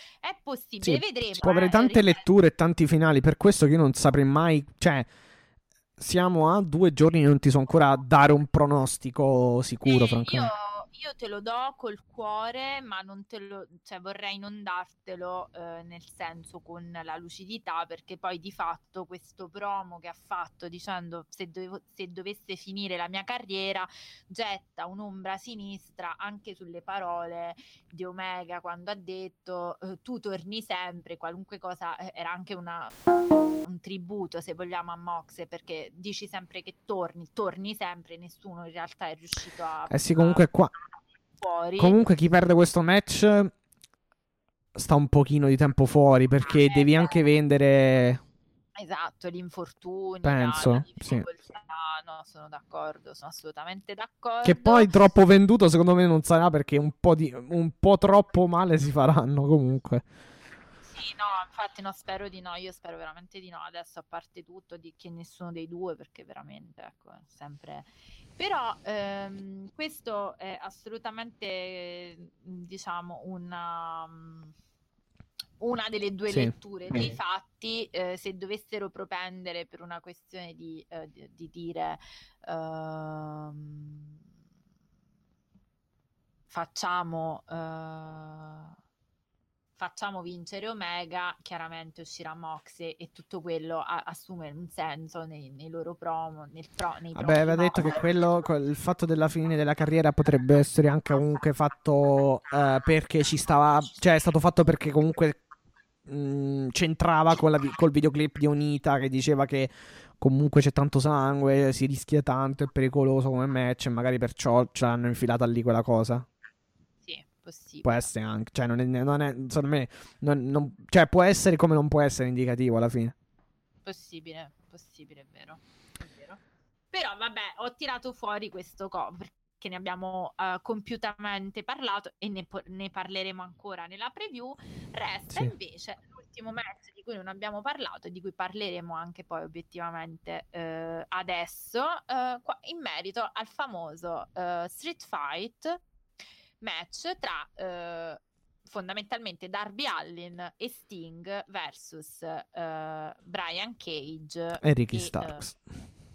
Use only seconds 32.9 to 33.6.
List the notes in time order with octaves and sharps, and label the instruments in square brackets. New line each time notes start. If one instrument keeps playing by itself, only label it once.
[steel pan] F4
D#4